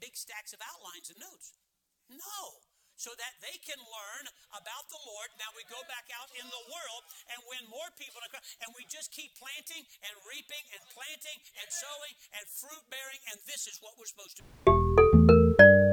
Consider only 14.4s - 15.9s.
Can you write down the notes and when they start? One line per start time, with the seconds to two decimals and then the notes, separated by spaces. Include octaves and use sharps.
14.67 E1 G4
14.98 A4
15.13 E2 E3 A3
15.29 A#4
15.59 G2 D5